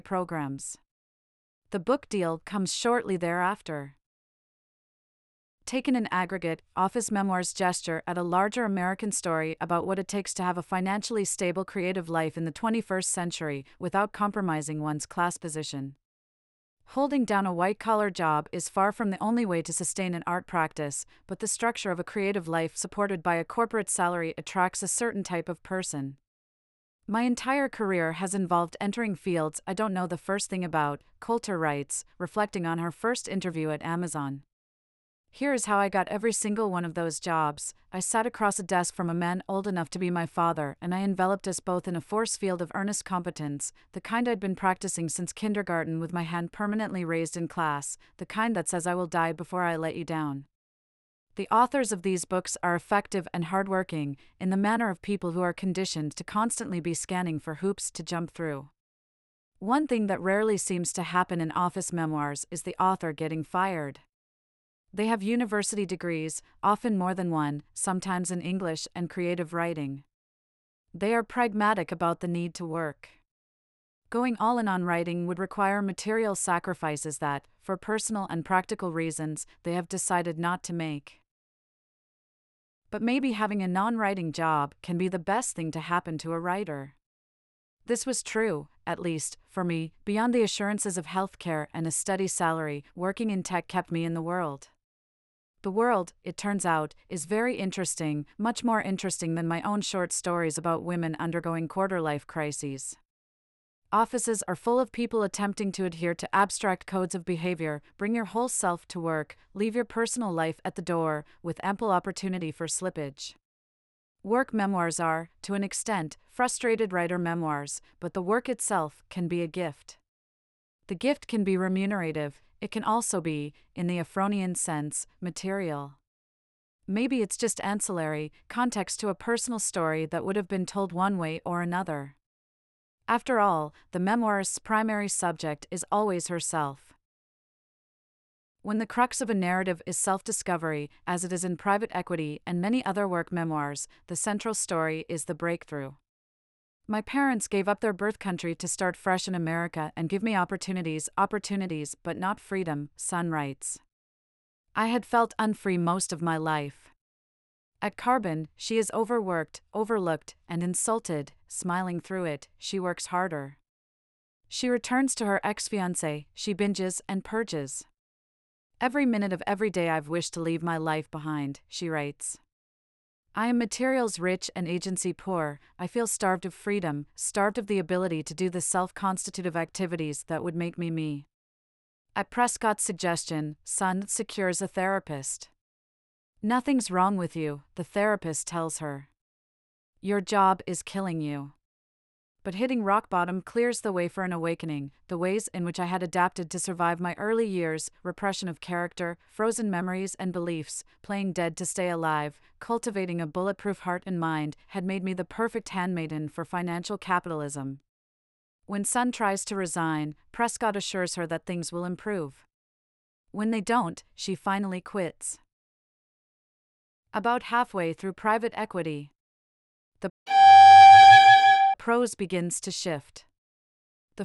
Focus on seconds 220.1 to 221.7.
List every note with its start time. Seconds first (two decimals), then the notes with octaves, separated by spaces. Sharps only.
220.32 G5 G#6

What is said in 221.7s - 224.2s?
prose begins to shift. The